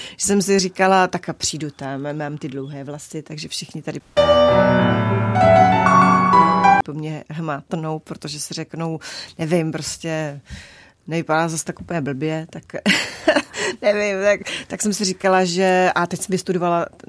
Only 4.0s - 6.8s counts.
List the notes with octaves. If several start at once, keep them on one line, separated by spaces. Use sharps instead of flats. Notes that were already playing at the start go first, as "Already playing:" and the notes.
E2 D5
B2 F#3
A2
G3
F#5
F#2 E5
F#5
C#3 F#3 A5
C#6
F#2 C#6
E3 G3 B5
G5